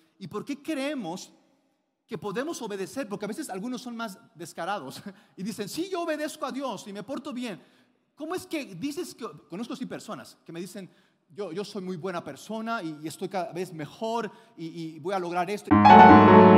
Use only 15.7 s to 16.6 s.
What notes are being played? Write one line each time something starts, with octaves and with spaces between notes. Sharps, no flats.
G#2
G#5
F#3 A3 F#5 A5
F#5 A5
G#2
F#3
A3